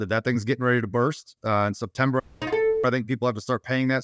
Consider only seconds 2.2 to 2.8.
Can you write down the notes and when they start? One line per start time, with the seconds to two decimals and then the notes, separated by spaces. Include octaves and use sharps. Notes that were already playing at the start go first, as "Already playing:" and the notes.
2.42 D#4
2.47 F4
2.52 A4